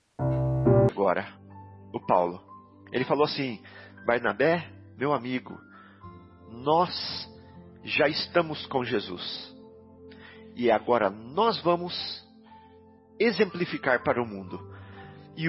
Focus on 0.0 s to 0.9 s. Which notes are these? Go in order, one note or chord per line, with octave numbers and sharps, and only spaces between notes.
C2
A#2 G3